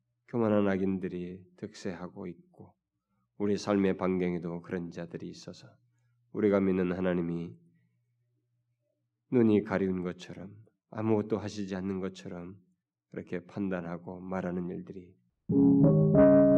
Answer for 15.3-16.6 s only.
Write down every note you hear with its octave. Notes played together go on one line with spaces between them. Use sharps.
C3 F3 G#3 C#4 G#4
D#3 G#3 D#4 G4 C#5
C#3 G3 C#4 G#4 D#5